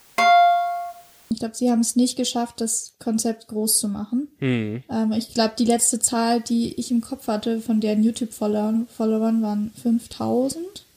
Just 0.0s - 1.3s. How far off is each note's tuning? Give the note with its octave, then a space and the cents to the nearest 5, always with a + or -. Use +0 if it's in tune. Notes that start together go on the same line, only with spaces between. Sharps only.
F5 +0 C#6 -15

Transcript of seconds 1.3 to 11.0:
Ich glaube, sie haben es nicht geschafft, das Konzept groß zu machen. Hm. Ähm, ich glaube, die letzte Zahl, die ich im Kopf hatte von deren YouTube-Followern Followern waren 5000.